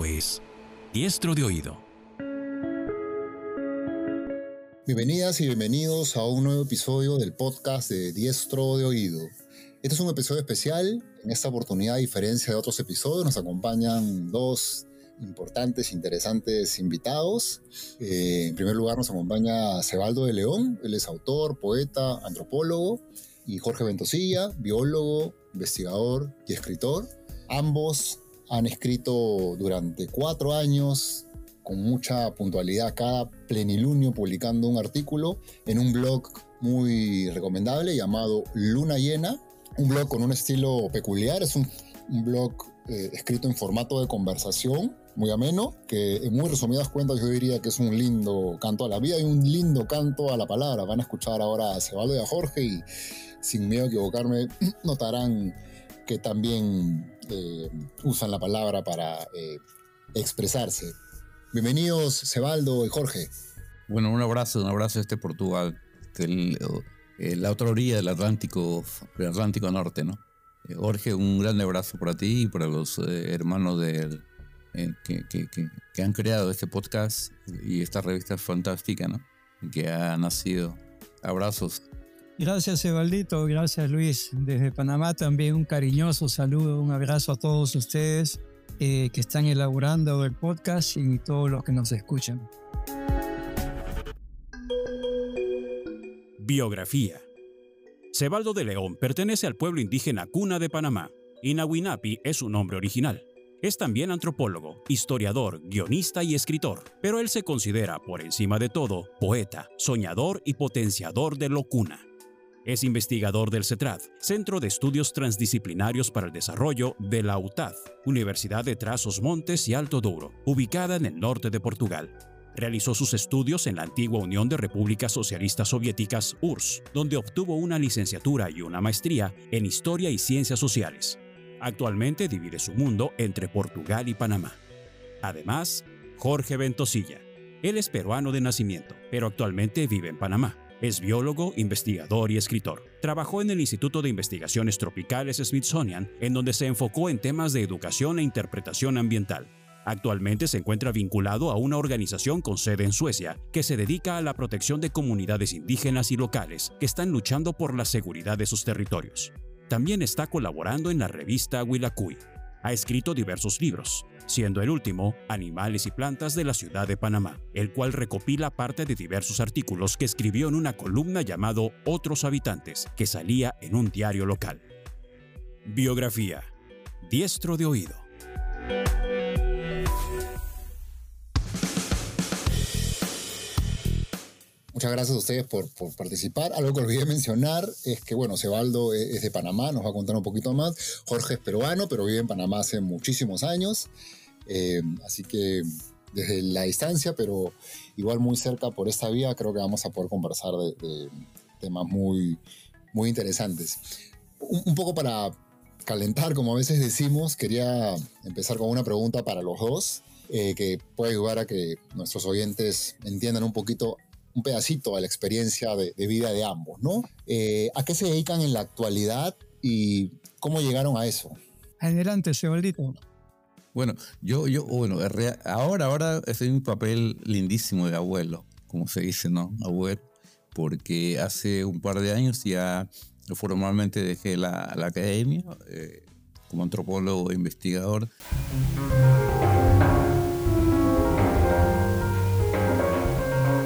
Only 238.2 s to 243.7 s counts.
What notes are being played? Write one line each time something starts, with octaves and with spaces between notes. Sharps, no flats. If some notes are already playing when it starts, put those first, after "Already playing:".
C#3
C3
E3
C#3
C3 C5
A#4
A#2
G#4
E2 G4
G2 F4
F2 C4
G2 C#4
C#3 F4
C#3 F4
G#2 E4
F2 E4
C#4
F2 C4
G#4
F2
A#4
E2
G4
G2
F2 F4
E2 G4
C5
F2 A#4
G2
G2 A#4
E2 G#4
G2 C5
F2 A#4
E2 C#5
F2
C#3
C#3 C5
C3 A#4
C#3 C5